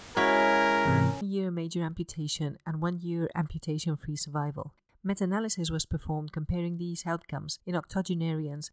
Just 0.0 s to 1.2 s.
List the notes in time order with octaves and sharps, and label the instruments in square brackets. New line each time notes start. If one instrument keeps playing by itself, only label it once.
[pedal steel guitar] G#3 E4 [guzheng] C#4 [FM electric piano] F#4 [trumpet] A#4
[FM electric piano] G#2 C3 E3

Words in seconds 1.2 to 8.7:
year major amputation, and one year amputation free survival. Meta analysis was performed comparing these outcomes in octogenarians